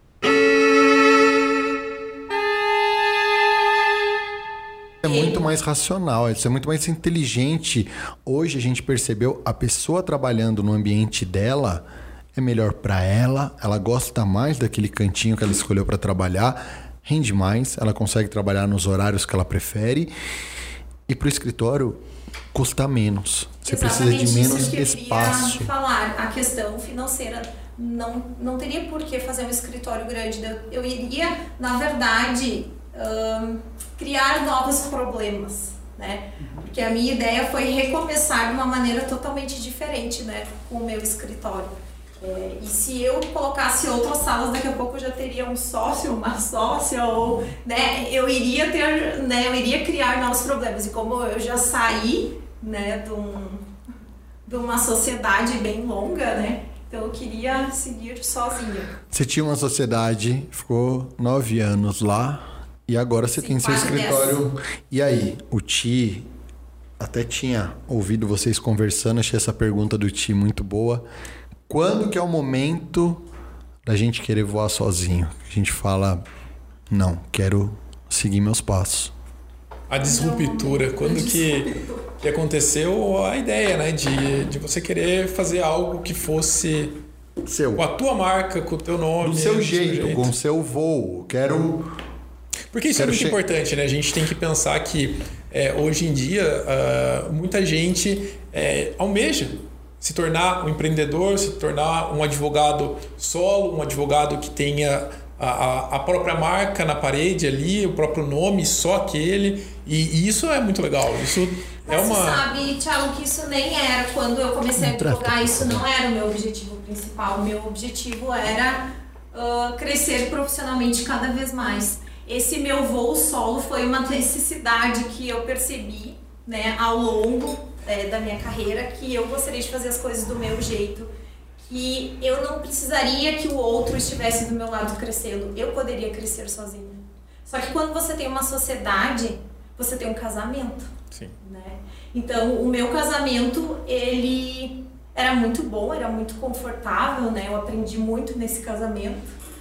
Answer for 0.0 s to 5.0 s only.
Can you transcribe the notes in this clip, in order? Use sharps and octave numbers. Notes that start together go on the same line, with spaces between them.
C#4 A4
G#4 A5